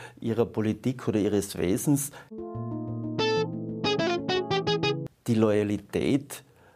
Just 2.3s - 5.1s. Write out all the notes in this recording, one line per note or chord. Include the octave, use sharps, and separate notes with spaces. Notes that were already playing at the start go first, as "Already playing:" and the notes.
Already playing: A3
F4
A#2
D#4
A#2
D#4
C4 A4
E3
A3
A3
C#4 G#4
A3 E4
F4
C#4
F#4
G#4
E3 G4
E3 G#4
C#3 G#4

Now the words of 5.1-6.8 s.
die Loyalität